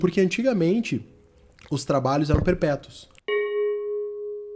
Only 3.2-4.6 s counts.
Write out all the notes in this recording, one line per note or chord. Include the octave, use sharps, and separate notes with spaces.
G#4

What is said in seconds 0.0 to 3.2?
Porque antigamente, os trabalhos eram perpétuos.